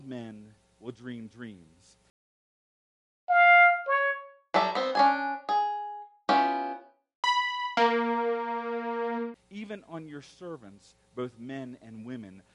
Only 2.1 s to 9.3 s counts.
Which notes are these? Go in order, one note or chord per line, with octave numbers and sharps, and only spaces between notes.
F5
C#5
F#3 G3 A4 E5
B3 C4
C#4 D4 G#5
G#4
B3 C#4 E4 F4 G4
B5
A#3